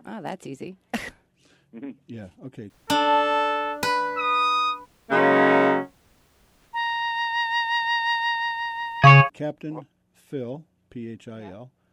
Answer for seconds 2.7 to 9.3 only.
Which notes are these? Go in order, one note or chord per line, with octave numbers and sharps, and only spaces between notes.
D4 A4
B4
D#6
C#3 F#3 G#3 A#3 C#4 D#4
A#5
C#3 G#4 C#5 F5 C#6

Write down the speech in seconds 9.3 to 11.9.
Captain Phil P H I L